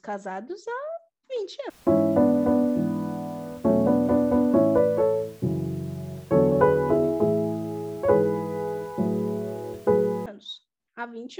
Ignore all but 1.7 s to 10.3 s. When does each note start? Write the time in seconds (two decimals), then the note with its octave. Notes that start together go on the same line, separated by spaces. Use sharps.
1.87 G#2 E3 C#4 E4
2.16 B3 D4
2.46 B3 D4
2.76 G#2 E3
3.64 E2 B2 F#3 A3 C#4
3.86 B3 D4
4.09 B3 D4
4.31 B3 D4
4.53 A2 E3 C#4 E4
4.75 B4 D5
4.97 A4 C#5
5.42 F#2 C#3 E3
6.31 E2 D3 F#3 A4 C#5
6.51 C#5
6.61 G#4 B4
6.90 E4 G#4
7.20 A2 E3 E4 G#4
8.03 C#5
8.08 G#2 E3 G#4 B4
8.98 A2 F#3
9.86 A2 F#3 G#4 B4